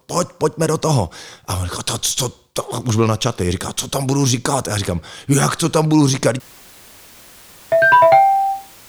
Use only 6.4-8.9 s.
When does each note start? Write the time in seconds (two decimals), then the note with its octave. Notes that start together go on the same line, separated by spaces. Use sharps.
7.72 E5
7.82 G6
7.92 B5
8.02 E5
8.12 G5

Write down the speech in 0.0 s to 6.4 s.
Pojď, pojďme do toho. A on říká, to, co, to, už byl na čaty, říká, co tam budu říkat? A já říkám, jak co tam budu říkat?